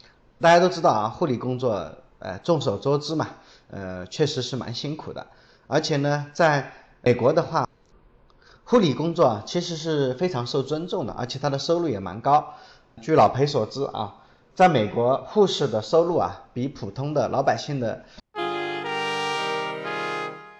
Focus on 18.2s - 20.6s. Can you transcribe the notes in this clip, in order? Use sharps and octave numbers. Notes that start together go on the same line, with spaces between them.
G2 D3 G3 F4 G#4
G4 A#4
C3 D#3 G3
F4 G#4